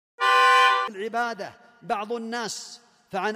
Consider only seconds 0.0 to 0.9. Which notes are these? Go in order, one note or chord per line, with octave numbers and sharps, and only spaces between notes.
G4 B4 D5 C6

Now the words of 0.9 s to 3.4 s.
العبادة بعض الناس. فعن